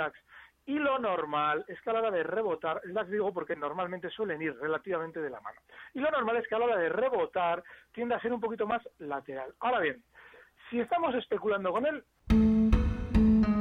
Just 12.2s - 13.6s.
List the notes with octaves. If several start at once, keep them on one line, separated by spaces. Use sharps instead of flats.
A3
B3
A3
G#3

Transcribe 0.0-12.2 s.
DAX y lo normal es que a la hora de rebotar, el DAX digo porque normalmente suelen ir relativamente de la mano, y lo normal es que a la hora de rebotar tiende a ser un poquito más lateral. Ahora bien, si estamos especulando con él,